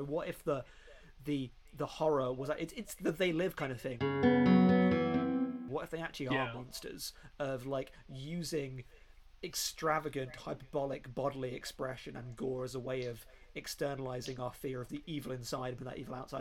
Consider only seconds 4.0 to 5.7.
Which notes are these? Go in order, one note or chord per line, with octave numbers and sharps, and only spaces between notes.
C#3
B3
F#3
B3
E3
C4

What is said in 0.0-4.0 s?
what if the the the horror was it's it's the they live kind of thing.